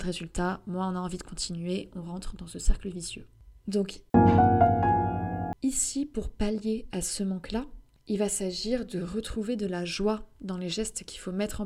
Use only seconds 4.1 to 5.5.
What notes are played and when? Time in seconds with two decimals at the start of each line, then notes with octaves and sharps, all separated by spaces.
4.14 G#1 F#2 F3 A#3 G#5
4.38 F#5
4.61 F5
4.83 G#5